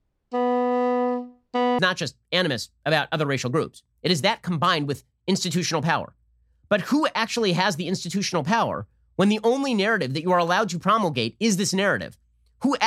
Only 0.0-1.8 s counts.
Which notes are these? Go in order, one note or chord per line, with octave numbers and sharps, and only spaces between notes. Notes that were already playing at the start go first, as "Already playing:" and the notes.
B3
B3